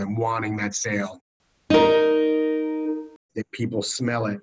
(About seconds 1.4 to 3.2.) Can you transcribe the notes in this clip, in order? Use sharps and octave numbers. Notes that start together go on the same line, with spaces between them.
D#4 A#4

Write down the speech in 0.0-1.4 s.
and wanting that sale.